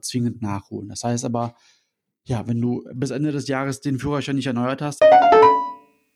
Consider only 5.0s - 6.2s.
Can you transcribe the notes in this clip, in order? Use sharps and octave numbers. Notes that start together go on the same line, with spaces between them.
D#5
F#5
F5
A4
B5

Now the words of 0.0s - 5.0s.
zwingend nachholen. Das heißt aber ja, wenn du bis Ende des Jahres den Führerschein nicht erneuert hast,